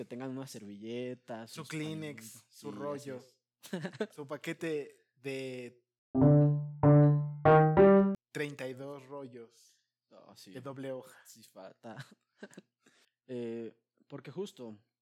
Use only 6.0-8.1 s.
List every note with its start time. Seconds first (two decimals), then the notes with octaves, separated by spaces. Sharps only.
6.15 C3
6.21 D3
6.83 D3
7.45 D#3
7.77 G3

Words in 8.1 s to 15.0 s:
32 rollos No, sí. de doble hoja. Sí, falta. Eh, porque justo,